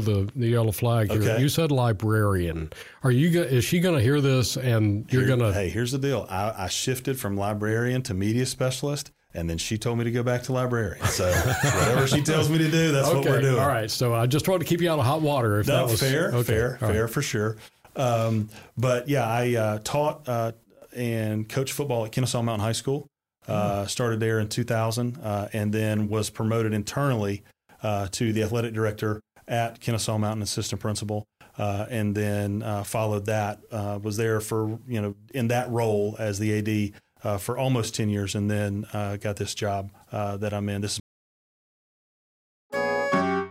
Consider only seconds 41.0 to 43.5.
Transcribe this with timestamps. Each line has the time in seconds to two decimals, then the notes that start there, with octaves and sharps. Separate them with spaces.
42.73 A#1 B3 G#4 C#5
43.12 F#2 G4 C#6